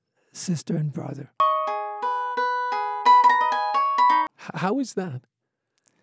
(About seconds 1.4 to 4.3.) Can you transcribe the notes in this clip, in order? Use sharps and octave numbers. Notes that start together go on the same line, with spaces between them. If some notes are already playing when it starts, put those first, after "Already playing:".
Already playing: D#5 C#6
G#4
B4
B4
G#4
B4 B5
B5
A#5
D#5
G#5
C#5
B5
D#4